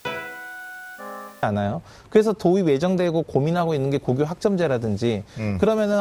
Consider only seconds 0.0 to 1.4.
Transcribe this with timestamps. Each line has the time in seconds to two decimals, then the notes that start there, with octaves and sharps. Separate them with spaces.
0.05 E4 B4 F#5
0.98 G#3 C4 D5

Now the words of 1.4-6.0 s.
않아요. 그래서 도입 예정되고 고민하고 있는 게 고교 학점제라든지 음. 그러면은